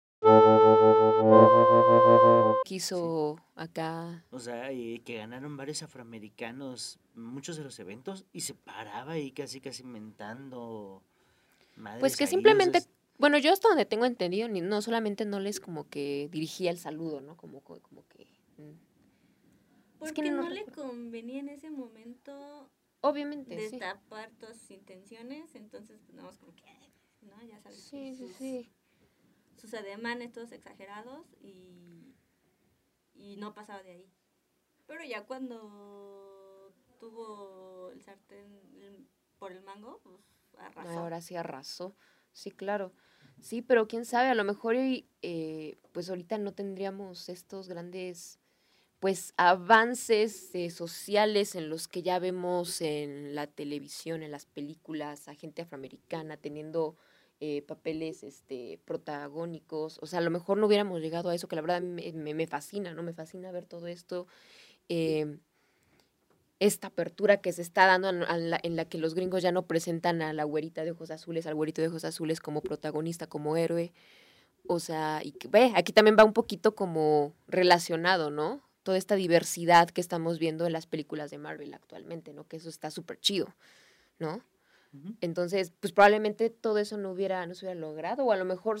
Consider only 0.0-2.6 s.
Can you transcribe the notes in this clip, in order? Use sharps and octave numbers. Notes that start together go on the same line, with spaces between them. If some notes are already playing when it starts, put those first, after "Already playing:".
A2 A4
A2
A2
A2
A2
A2
A#2 C5
A#2
A#2
A#2
A#2
A#2
A2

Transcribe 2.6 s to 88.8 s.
quiso acá O sea, eh, que ganaron varios afroamericanos muchos de los eventos y se paraba ahí casi casi mentando madres Pues que ahí, o sea, simplemente, es- bueno, yo hasta donde tengo entendido, ni, no solamente no les como que dirigía el saludo, ¿no? Como, co- como que... mm. Es Porque que no no, le convenía en ese momento Obviamente, sí. destapar todas sus intenciones. Entonces, pues, nada más como que, ¿no? Ya sabes. Sí, sí, sus, sí. sus ademanes todos exagerados y, y no pasaba de ahí. Pero ya cuando tuvo el sartén el- por el mango, pues arrasó. Ahora sí arrasó. Sí, claro. Sí, pero quién sabe, a lo mejor eh, pues ahorita no tendríamos estos grandes pues avances eh, sociales en los que ya vemos en la televisión, en las películas, a gente afroamericana teniendo eh, papeles este, protagónicos. O sea, a lo mejor no hubiéramos llegado a eso, que la verdad me, me- me fascina, ¿no? Me fascina ver todo esto. eh, esta apertura que se está dando en, la, en la que los gringos ya no presentan a la güerita de ojos azules, al güerito de ojos azules como protagonista, como héroe. O sea, y que, ve, aquí también va un poquito como relacionado, ¿no? Toda esta diversidad que estamos viendo en las películas de Marvel actualmente, ¿no? Que eso está súper chido, ¿no? Entonces, pues probablemente todo eso no hubiera, no se hubiera logrado, o a lo mejor